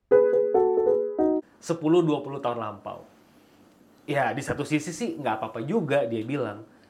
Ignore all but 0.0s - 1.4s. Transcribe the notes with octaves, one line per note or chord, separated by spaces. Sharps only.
G#4 B4
G#4 B4
F#4 A4
A4
G#4 B4
D#4 F#4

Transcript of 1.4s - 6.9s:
10-20 tahun lampau. Ya, di satu sisi sih nggak apa-apa juga dia bilang.